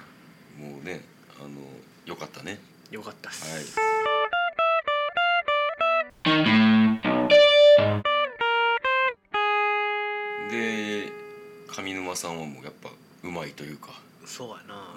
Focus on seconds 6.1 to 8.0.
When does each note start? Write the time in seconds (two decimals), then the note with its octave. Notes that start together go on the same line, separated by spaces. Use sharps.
6.26 D#3
6.46 A2
7.05 B1
7.31 D5
7.78 G#2